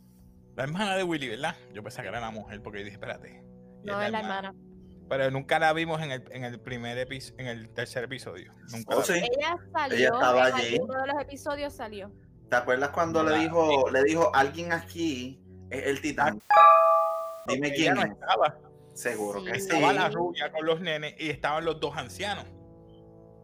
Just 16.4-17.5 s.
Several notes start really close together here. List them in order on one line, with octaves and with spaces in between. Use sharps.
G#5 D6 E5 D#6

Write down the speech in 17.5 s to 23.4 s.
Dime quién no es. estaba. Seguro Sí. que sí. Estaba la rubia con los nenes y estaban los dos ancianos.